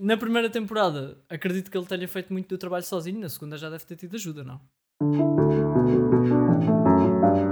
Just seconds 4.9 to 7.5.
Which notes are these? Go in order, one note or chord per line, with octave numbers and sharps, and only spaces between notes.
D3
E4
D2
A3
B2
B2
B2
D4
A1
A3
F#2
F#2
G2